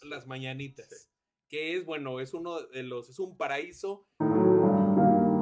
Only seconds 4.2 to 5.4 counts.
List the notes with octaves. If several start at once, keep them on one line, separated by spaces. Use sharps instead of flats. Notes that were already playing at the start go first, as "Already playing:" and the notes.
Already playing: A2 D#3 D#4
F#3 A3
G2
D#3 G3 A#3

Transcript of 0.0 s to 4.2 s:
Las Mañanitas, Sí. que es, bueno, es uno de los, es un paraíso.